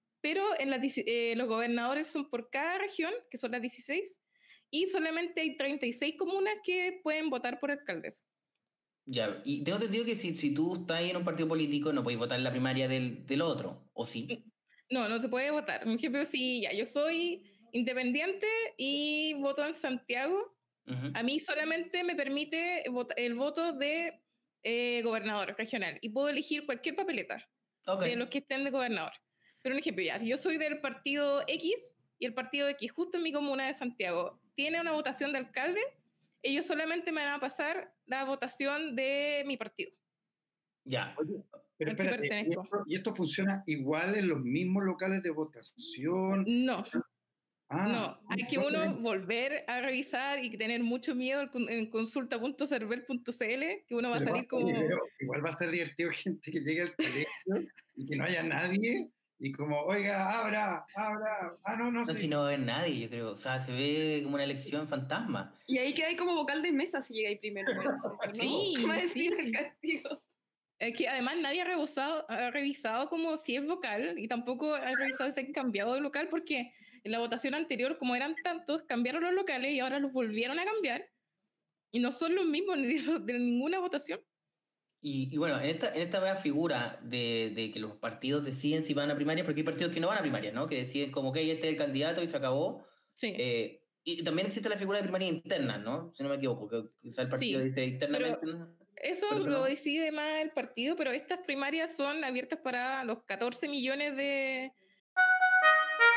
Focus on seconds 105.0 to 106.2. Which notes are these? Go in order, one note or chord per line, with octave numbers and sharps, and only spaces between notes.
F#5
F#5
D#5
A#4